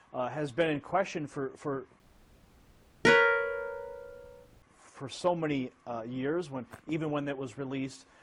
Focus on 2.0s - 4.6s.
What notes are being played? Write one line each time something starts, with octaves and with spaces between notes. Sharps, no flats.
A#4 B4 C#5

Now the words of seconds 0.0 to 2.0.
uh, has been in question for for